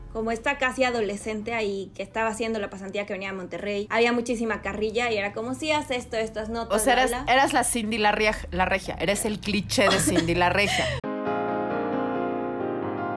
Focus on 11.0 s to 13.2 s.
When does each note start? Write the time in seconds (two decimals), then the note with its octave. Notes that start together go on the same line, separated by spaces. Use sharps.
11.04 G#3 C4 D#4
11.25 A#1 F4 G#4
11.48 G#3 C4 D#4
11.70 A#1 A#3 D4
11.92 G#3 C4
12.15 G#3 F4 G#4
12.38 G#3
12.59 A#1 D#4 G4
12.82 G#2
12.97 F4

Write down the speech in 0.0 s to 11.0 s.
como esta casi adolescente ahí que estaba haciendo la pasantía que venía a Monterrey. Había muchísima carrilla y era como si haz esto, estas notas. O sea, eras, bla, bla". eras la Cindy la regia, eres el cliché de Cindy la regia.